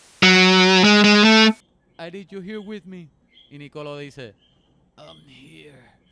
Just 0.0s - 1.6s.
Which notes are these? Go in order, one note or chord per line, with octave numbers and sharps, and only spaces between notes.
F#3
G#3
G#3
A3